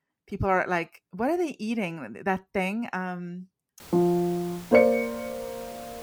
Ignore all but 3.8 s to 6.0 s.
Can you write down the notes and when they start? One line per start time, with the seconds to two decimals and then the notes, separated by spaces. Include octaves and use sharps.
3.93 F3
4.71 A#3 C5 D5 C#7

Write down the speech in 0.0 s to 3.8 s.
people are like what are they eating? That thing um